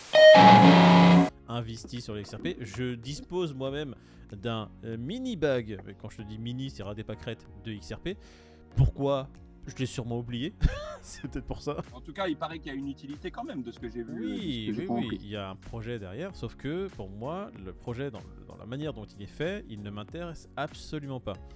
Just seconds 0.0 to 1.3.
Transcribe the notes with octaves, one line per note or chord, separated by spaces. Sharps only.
D#5
A#2 F#3 G3 C#4 C5 G#5
F3 C#4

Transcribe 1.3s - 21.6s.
investi sur les XRP. Je dispose moi-même d'un euh, mini bag. Quand je te dis mini, c'est ras des pâquerettes de XRP. Pourquoi Je l'ai sûrement oublié. c'est peut-être pour ça. En tout cas, il paraît qu'il y a une utilité quand même de ce que j'ai vu. Oui, oui, oui, il y a un projet derrière, sauf que pour moi, le projet, dans, la manière dont il est fait, il ne m'intéresse absolument pas.